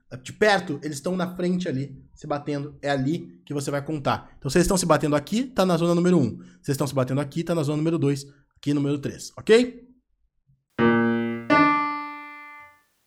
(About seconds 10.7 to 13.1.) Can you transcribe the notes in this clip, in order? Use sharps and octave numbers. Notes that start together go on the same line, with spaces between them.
A#2
D4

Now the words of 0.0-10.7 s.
uh, de perto, eles estão na frente ali, se batendo. É ali que você vai contar. Então, eles estão se batendo aqui, tá na zona número 1. Um. Eles estão se batendo aqui, tá na zona número 2. Aqui, número 3. Ok?